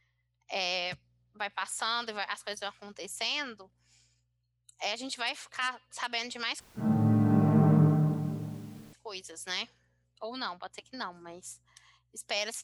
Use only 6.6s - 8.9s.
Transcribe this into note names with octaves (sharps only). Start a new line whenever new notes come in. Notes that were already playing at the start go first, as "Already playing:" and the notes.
A2 D3 D#3 G3 A3